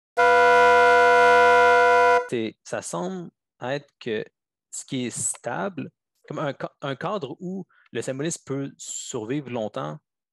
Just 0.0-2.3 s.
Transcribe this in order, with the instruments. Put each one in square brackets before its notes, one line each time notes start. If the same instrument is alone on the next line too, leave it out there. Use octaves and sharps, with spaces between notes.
[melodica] B4 F5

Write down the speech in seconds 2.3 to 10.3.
ça semble être que ce qui est stable, comme un, cadre où le symbolisme peut survivre longtemps,